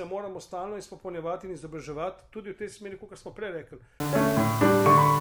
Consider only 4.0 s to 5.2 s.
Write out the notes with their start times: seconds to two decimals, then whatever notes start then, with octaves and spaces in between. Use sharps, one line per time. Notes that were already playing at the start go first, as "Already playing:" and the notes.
Already playing: D3
4.13 A3 C#4
4.37 A2
4.61 G3 D4
4.86 D3 C#6
4.98 B5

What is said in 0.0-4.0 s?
moramo stalno izpopolnjevati in izobraževati tudi v tej smeri, kot smo prej rekli.